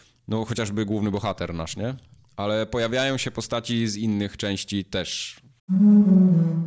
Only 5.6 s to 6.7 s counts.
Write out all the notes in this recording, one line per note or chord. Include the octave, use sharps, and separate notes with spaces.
F#3
G#3
F#3
E3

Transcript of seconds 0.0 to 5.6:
no chociażby główny bohater nasz, nie? Ale pojawiają się postaci z innych części też